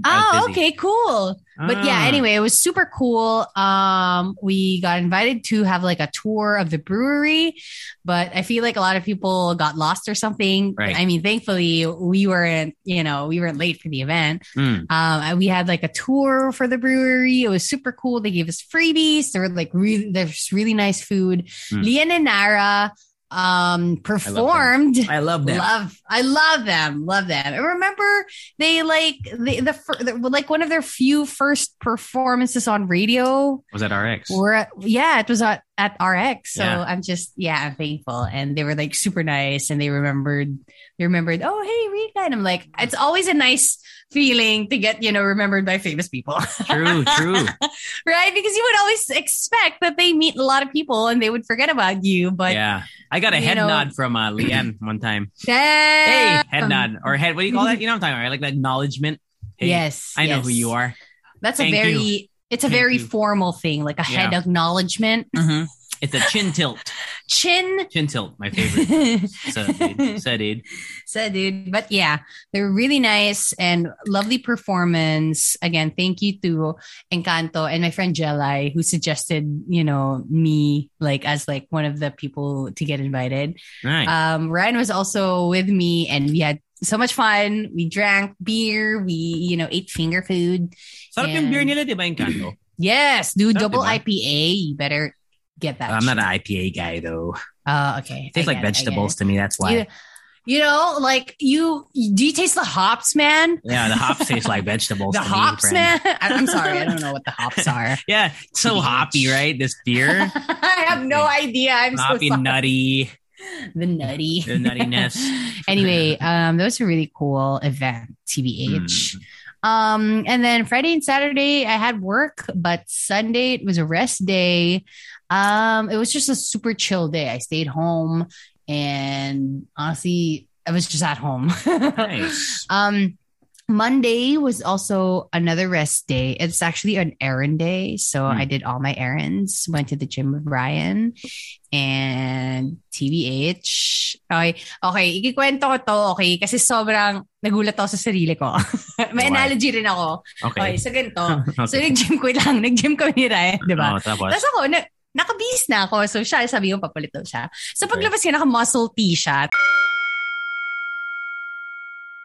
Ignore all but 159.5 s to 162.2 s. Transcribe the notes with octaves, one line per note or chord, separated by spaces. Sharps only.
F6 C#7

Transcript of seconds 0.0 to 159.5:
I Oh, was busy. okay, cool. But yeah, Ah. anyway, it was super cool. Um, we got invited to have like a tour of the brewery, but I feel like a lot of people got lost or something. Right. I mean, thankfully we weren't, you know, we weren't late for the event. Mm. Um, we had like a tour for the brewery. It was super cool. They gave us freebies. There were like really, there's really nice food. Leanne and Naara, um, performed. I love that. Love, I love them, love them. I remember they like the the, the like one of their few first performances on radio. Was at RX? Were yeah, it was at, at RX. So Yeah. I'm just yeah, I'm thankful, and they were like super nice, and they remembered they remembered. Oh hey Rica, and I'm like, it's always a nice feeling to get you know remembered by famous people, True. True. right? Because you would always expect that they meet a lot of people and they would forget about you, but yeah. I got a head know- nod from uh, Leanne one time. Hey, head nod or head. What do you call that? You know what I'm talking about, right? Like that acknowledgement. Hey, yes, I know yes. who you are. That's a very you. it's a Thank very you. formal thing, like a head Yeah. acknowledgement. It's a chin tilt. Chin. Chin tilt, my favorite. so, dude. So, dude. but yeah, they're really nice and lovely performance. Again, thank you to Engkanto and my friend Jelai who suggested, you know, me like as like one of the people to get invited. Right. Um, Ryan was also with me and we had so much fun. We drank beer. We, you know, ate finger food. Sarap yung beer nila, di ba, Engkanto? Yes, dude, Sarap, double diba? IPA. You better get that. I'm not an IPA guy, though. Oh, okay. It tastes like it, vegetables to me. That's why. You, you know, like you, do you taste the hops, man? Yeah, the hops taste like vegetables. The hops, me, man. I'm sorry, I don't know what the hops are. Yeah, so hoppy, right? This beer, I have no idea. I'm hoppy, so nutty, The nutty, the nuttiness. anyway, um, that was a really cool event. TBH. Hmm. Um, and then Friday and Saturday I had work, but Sunday it was a rest day. Um, it was just a super chill day. I stayed home and honestly, I was just at home. Nice. Um, Monday was also another rest day. It's actually an errand day. So Hmm. I did all my errands, went to the gym with Ryan and TBH. Okay. Okay. Ikikwento ko to. Okay. Kasi sobrang nagulat ako sa sarili ko. May Why? analogy rin ako. Okay. Okay. So ganito. So nag-gym ko lang. Nag-gym kami ni Ryan. Di ba? Oh, tapos? Tapos ako, na, nakabihis na ako. So siya, sabi ko, papalit daw siya. So paglabas niya, naka-muscle tee siya.